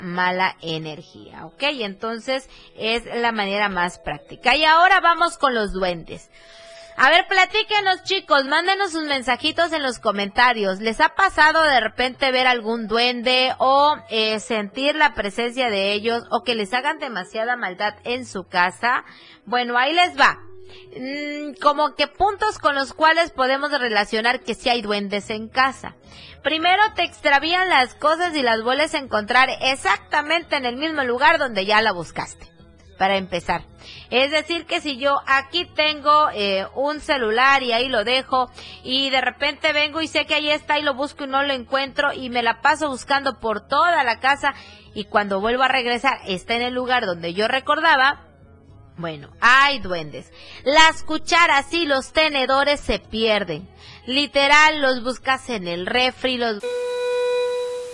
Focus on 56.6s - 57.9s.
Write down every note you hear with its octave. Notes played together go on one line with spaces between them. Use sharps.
B4